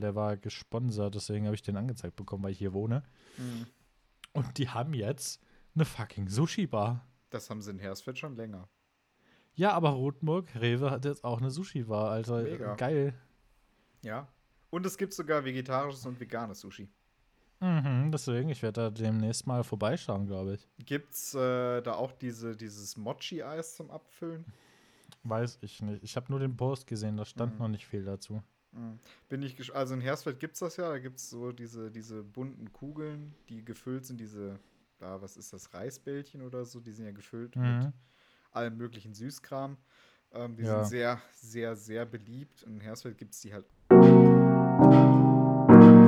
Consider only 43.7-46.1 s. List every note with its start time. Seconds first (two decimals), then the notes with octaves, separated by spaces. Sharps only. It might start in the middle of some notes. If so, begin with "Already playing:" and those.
43.91 C3 F#3 A#3 F#4
44.79 C3 D#3 G3
45.69 A#2 F#3 A#3 D#4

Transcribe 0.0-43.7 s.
der war gesponsert, deswegen habe ich den angezeigt bekommen, weil ich hier wohne. Mhm. Und die haben jetzt eine fucking Sushi-Bar. Das haben sie in Hersfeld schon länger. Ja, aber Rotenburg, Rewe hat jetzt auch eine Sushi-Bar, Alter. Mega. Geil. Ja. Und es gibt sogar vegetarisches und veganes Sushi. Mhm, deswegen, ich werde da demnächst mal vorbeischauen, glaube ich. Gibt's äh, da auch diese, dieses Mochi-Eis zum Abfüllen? Weiß ich nicht. Ich habe nur den Post gesehen, da stand mhm. noch nicht viel dazu. Mhm. Bin ich also in Hersfeld gibt es das ja, da gibt es so diese, diese bunten Kugeln, die gefüllt sind, diese, da, was ist das, Reisbällchen oder so, die sind ja gefüllt mhm. mit allem möglichen Süßkram. Ähm, die ja. sind sehr, sehr, sehr beliebt. In Hersfeld gibt es die halt